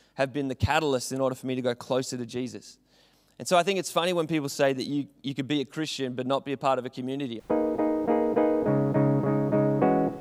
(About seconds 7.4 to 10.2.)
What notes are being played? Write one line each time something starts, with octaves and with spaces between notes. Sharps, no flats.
A#3 D#4 G#4 B4
A#3 D#4 G#4 B4
A#3 D#4 G#4 B4
A#3 D#4 G#4 B4
C#3 G#3 D#4
C#3 G#3 D#4
C#3 G#3 D#4
C#3 G#3 D#4
E3 G#3 C#4 F#4 B4